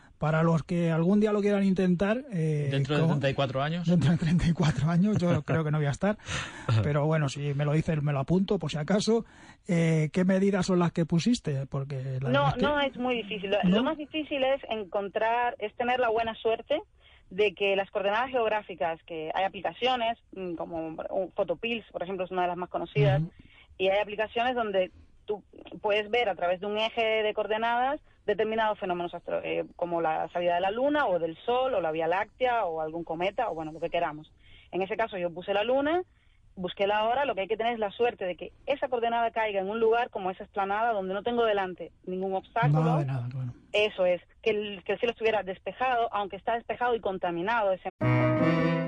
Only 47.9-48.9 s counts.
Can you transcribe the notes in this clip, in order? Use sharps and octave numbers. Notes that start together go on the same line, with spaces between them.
B2 D#4
D#4
E3 C4
C4